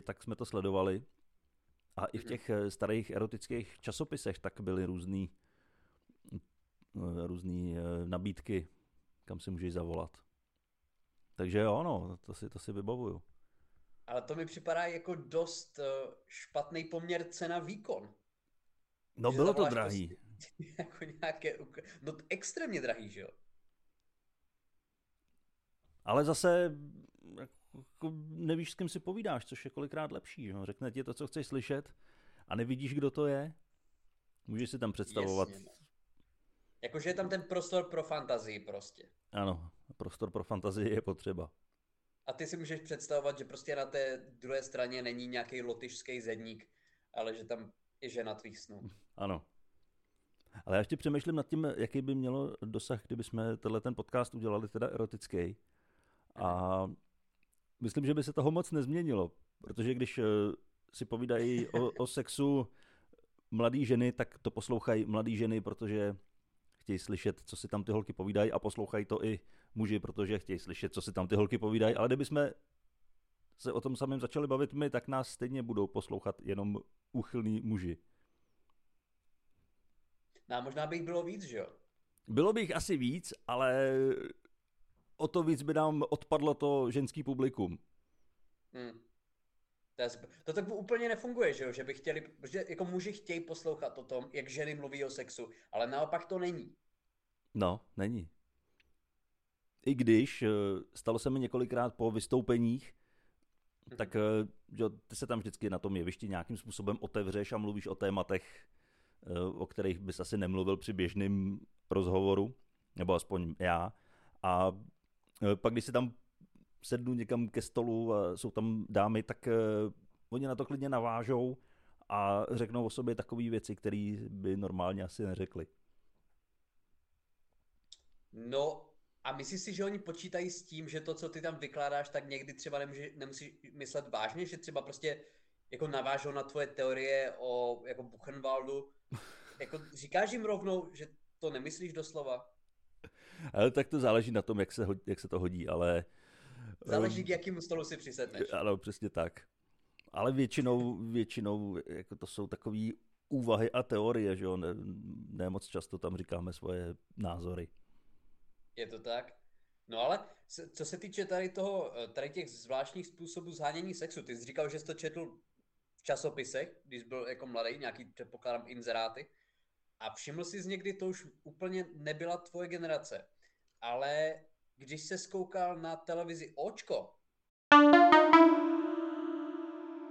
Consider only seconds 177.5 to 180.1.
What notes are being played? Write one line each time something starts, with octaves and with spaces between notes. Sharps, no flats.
D4
F4
D#4
E4